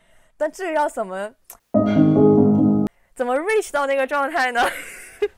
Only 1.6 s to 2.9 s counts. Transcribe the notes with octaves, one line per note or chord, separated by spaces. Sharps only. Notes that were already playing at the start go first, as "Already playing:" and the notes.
G#2 D#5
D#3
G#3
G#2
G#2